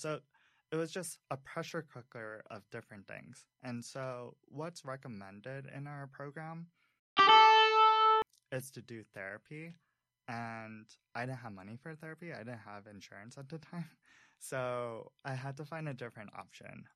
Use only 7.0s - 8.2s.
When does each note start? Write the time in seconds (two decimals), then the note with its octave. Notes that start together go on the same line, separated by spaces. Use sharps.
7.19 G4
7.29 A4